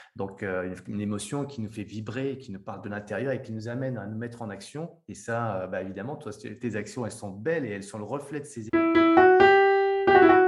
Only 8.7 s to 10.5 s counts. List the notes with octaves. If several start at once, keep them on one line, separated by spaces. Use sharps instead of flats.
E4
E4
F#4
G4
G4
F#4
E4
F#4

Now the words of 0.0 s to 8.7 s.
Donc, euh, une émotion qui nous fait vibrer, qui nous parle de l'intérieur et qui nous amène à nous mettre en action. Et ça, euh, bah, évidemment, toi, tes actions, elles sont belles et elles sont le reflet de ces